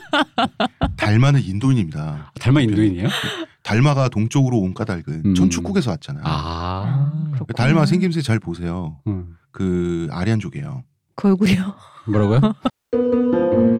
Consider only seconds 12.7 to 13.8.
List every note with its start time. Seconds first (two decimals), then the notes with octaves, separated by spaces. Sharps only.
12.93 B3
13.12 B3
13.33 F3
13.52 A#2